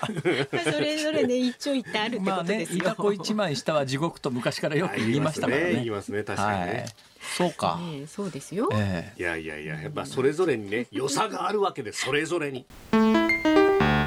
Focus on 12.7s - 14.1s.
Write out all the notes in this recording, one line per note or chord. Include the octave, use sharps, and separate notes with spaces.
A3
E4
C7
D#4
G4
G4
D2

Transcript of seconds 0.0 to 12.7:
それぞれね、一長一短あるってことですよ。まあね、いたこ一枚下は地獄と昔からよく言いましたからね。言いますね、確かにね。はい。そうか、えー、そうですよ、えー、いやいやいややっぱそれぞれにね良さがあるわけでそれぞれに。